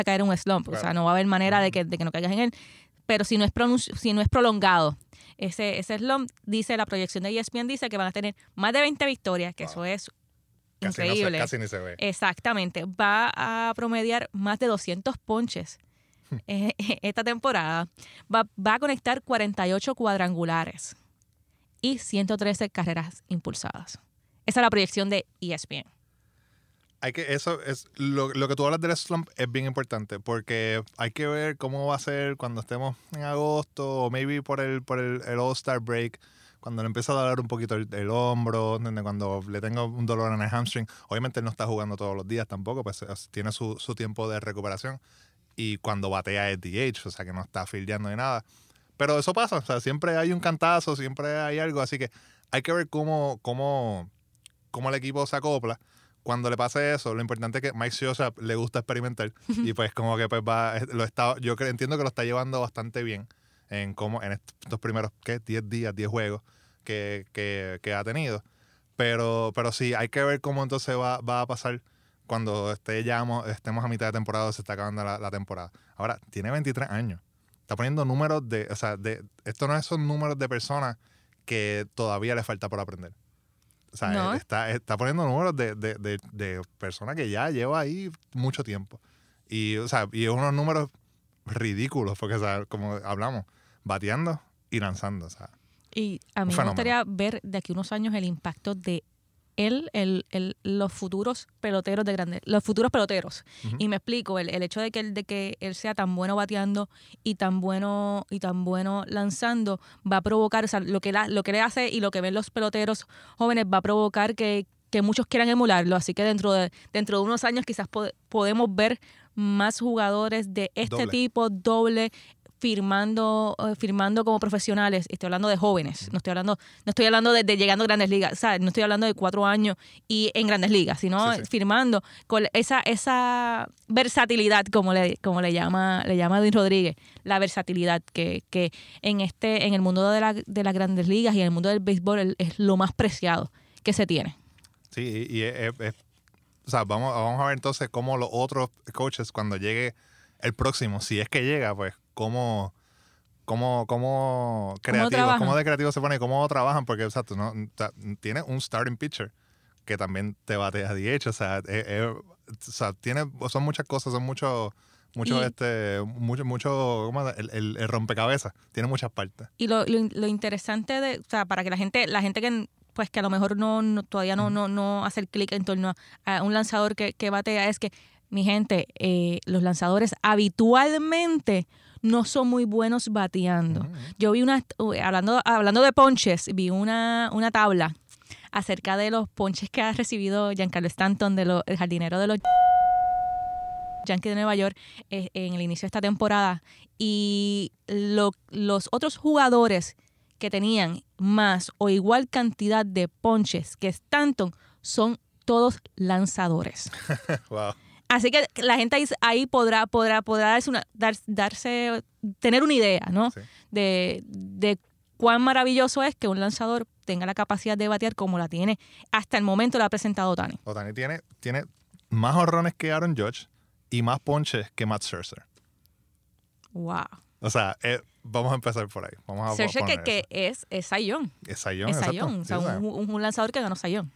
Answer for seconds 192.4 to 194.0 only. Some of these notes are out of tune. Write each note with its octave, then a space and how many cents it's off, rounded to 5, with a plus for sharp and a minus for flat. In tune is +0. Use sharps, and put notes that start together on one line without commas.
F#5 -30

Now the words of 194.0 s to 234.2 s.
Yankees de Nueva York, eh, en el inicio de esta temporada. Y lo- los otros jugadores que tenían más o igual cantidad de ponches que Stanton son todos lanzadores. wow. Así que la gente ahí, ahí podrá, podrá, podrá darse, una, dar- darse, tener una idea, ¿no? Sí. De, de cuán maravilloso es que un lanzador tenga la capacidad de batear como la tiene hasta el momento la ha presentado Tani. Otani tiene, tiene más horrones que Aaron Judge y más ponches que Matt Scherzer. Wow. O sea, eh, vamos a empezar por ahí. Vamos a Scherzer que, es, es Sayón. Es Young, Es. Sayón. O sea, un lanzador que ganó Sayón.